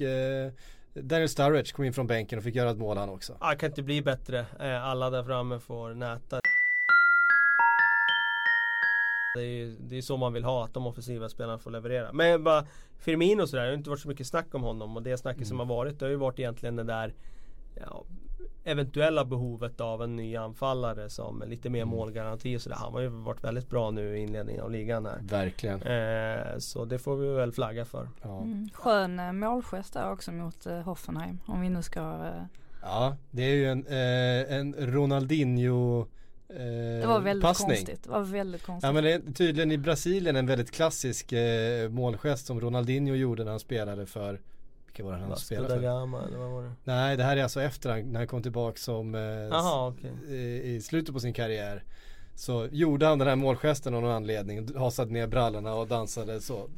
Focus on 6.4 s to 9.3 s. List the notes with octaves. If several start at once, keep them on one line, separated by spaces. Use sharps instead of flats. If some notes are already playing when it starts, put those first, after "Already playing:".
B6
F6
G#6
A#5
A6
G7
A#6
G#6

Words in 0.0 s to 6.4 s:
eh, Daniel Sturridge kom in från bänken och fick göra ett mål han också. Ja, det kan inte bli bättre. Eh, Alla där framme får näta.